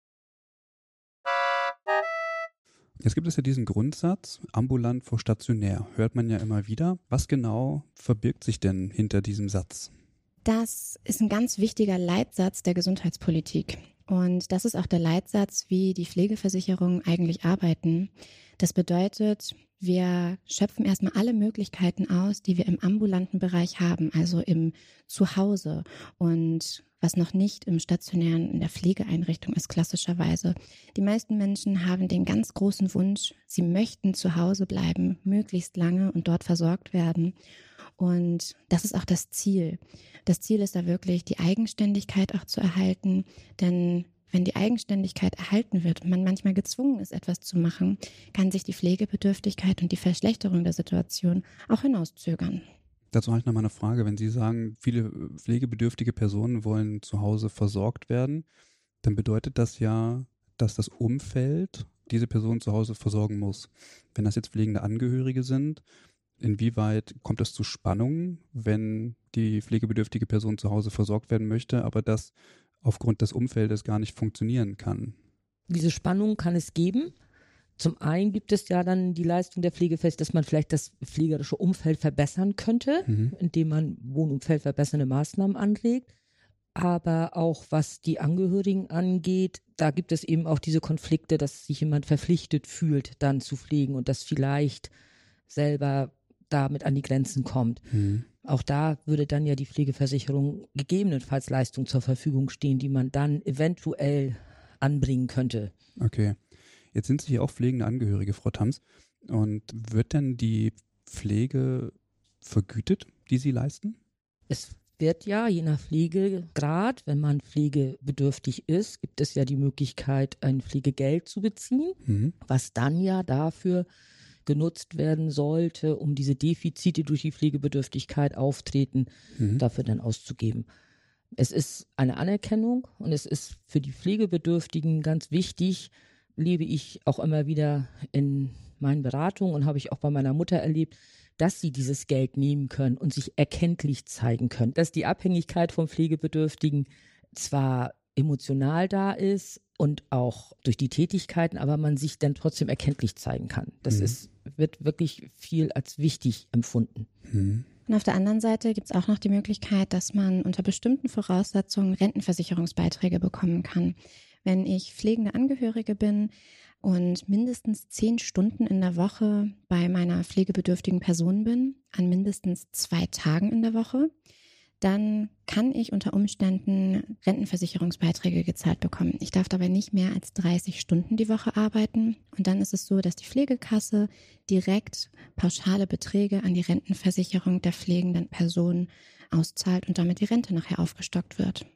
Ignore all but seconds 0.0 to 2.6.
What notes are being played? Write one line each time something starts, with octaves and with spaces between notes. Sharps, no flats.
C#5 F5 B5 D6 E6 F#6
G4 D#5 G#5 A#5
E5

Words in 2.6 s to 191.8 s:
Jetzt gibt es ja diesen Grundsatz, ambulant vor stationär, hört man ja immer wieder. Was genau verbirgt sich denn hinter diesem Satz? Das ist ein ganz wichtiger Leitsatz der Gesundheitspolitik. Und das ist auch der Leitsatz, wie die Pflegeversicherungen eigentlich arbeiten. Das bedeutet, wir schöpfen erstmal alle Möglichkeiten aus, die wir im ambulanten Bereich haben, also im Zuhause und was noch nicht im stationären, in der Pflegeeinrichtung ist klassischerweise. Die meisten Menschen haben den ganz großen Wunsch, sie möchten zu Hause bleiben, möglichst lange und dort versorgt werden. Und das ist auch das Ziel. Das Ziel ist da wirklich, die Eigenständigkeit auch zu erhalten, denn wenn die Eigenständigkeit erhalten wird und man manchmal gezwungen ist, etwas zu machen, kann sich die Pflegebedürftigkeit und die Verschlechterung der Situation auch hinauszögern. Dazu habe ich noch mal eine Frage. Wenn Sie sagen, viele pflegebedürftige Personen wollen zu Hause versorgt werden, dann bedeutet das ja, dass das Umfeld diese Person zu Hause versorgen muss. Wenn das jetzt pflegende Angehörige sind, inwieweit kommt es zu Spannungen, wenn die pflegebedürftige Person zu Hause versorgt werden möchte, aber das aufgrund des Umfeldes gar nicht funktionieren kann? Diese Spannung kann es geben. Zum einen gibt es ja dann die Leistung der Pflege fest, dass man vielleicht das pflegerische Umfeld verbessern könnte, mhm. indem man Wohnumfeld verbessernde Maßnahmen anregt. Aber auch was die Angehörigen angeht, da gibt es eben auch diese Konflikte, dass sich jemand verpflichtet fühlt, dann zu pflegen und das vielleicht selber damit an die Grenzen kommt. Mhm. Auch da würde dann ja die Pflegeversicherung gegebenenfalls Leistung zur Verfügung stehen, die man dann eventuell anbringen könnte. Okay. Jetzt sind Sie hier auch pflegende Angehörige, Frau Tams. Und wird denn die Pflege vergütet, die Sie leisten? Es wird ja, je nach Pflegegrad, wenn man pflegebedürftig ist, gibt es ja die Möglichkeit, ein Pflegegeld zu beziehen, mhm. was dann ja dafür genutzt werden sollte, um diese Defizite durch die Pflegebedürftigkeit auftreten, mhm. dafür dann auszugeben. Es ist eine Anerkennung und es ist für die Pflegebedürftigen ganz wichtig, lebe ich auch immer wieder in meinen Beratungen und habe ich auch bei meiner Mutter erlebt, dass sie dieses Geld nehmen können und sich erkenntlich zeigen können, dass die Abhängigkeit vom Pflegebedürftigen zwar emotional da ist und auch durch die Tätigkeiten, aber man sich dann trotzdem erkenntlich zeigen kann. Das mhm. ist, wird wirklich viel als wichtig empfunden. Mhm. Und auf der anderen Seite gibt es auch noch die Möglichkeit, dass man unter bestimmten Voraussetzungen Rentenversicherungsbeiträge bekommen kann. Wenn ich pflegende Angehörige bin und mindestens zehn Stunden in der Woche bei meiner pflegebedürftigen Person bin, an mindestens zwei Tagen in der Woche, dann kann ich unter Umständen Rentenversicherungsbeiträge gezahlt bekommen. Ich darf dabei nicht mehr als 30 Stunden die Woche arbeiten. Und dann ist es so, dass die Pflegekasse direkt pauschale Beträge an die Rentenversicherung der pflegenden Person auszahlt und damit die Rente nachher aufgestockt wird.